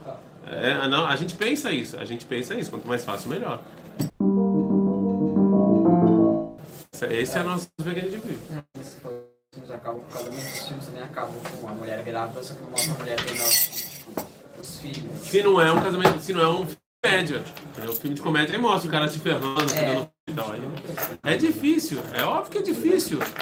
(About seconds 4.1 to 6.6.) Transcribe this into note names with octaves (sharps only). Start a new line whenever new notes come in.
G3
A#3
D#3
G3
G2
A#3
D#3
G3
A1
A2
F3
A2
A1